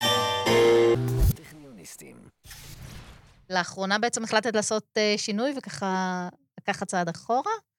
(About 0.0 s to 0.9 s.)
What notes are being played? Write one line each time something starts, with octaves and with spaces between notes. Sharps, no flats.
G2 G4 D5 D#5 G5 A5
A#2 F3 A3 C4 D#4 G#4